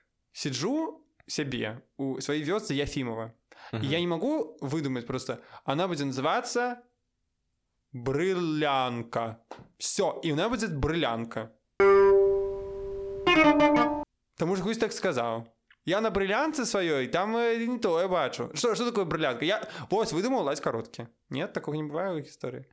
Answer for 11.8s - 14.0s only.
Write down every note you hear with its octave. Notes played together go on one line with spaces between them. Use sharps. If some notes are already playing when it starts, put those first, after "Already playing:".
Already playing: G3
F4
D#4
D4
D4
A#3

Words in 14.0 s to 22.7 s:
Таму ж гусь так сказаў Я на брылянцы сваёй там э, не то я бачу. Что что такое брылянка я вось выдумаў лаць кароткі нет такого не бывае ў гісторыі